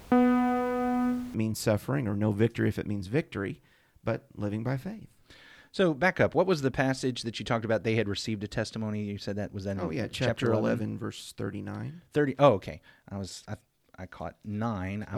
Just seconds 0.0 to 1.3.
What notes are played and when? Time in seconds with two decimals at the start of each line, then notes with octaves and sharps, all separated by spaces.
0.12 B3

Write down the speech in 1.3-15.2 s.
means suffering, or no victory if it means victory, but living by faith. So back up. What was the passage that you talked about? They had received a testimony. You said that was that. in Oh yeah, chapter, eleven, verse thirty-nine. thirty. Oh, okay. I was I, I caught nine. I